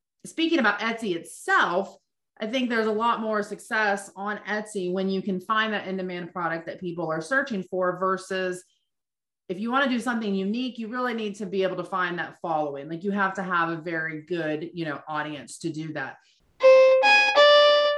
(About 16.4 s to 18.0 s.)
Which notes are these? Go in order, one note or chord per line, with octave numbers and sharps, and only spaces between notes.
C5
G#5
D5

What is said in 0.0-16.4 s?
speaking about etsy itself i think there's a lot more success on etsy when you can find that in demand product that people are searching for versus if you want to do something unique you really need to be able to find that following. Like you have to have a very good you know audience to do that.